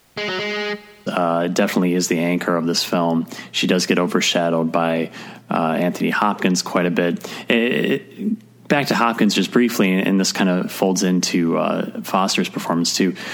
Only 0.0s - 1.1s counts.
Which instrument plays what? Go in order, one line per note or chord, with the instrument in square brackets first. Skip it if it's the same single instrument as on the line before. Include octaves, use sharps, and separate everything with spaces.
[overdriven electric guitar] G#3
F#3
G#3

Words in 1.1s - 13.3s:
Uh, definitely is the anchor of this film. She does get overshadowed by uh, Anthony Hopkins quite a bit. It, back to Hopkins just briefly, and this kind of folds into uh, Foster's performance too.